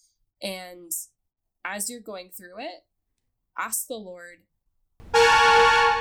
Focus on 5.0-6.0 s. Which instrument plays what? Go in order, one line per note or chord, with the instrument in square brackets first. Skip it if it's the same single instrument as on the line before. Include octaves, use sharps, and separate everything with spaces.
[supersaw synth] A#4 G#5 A5 C#6 F6 F#6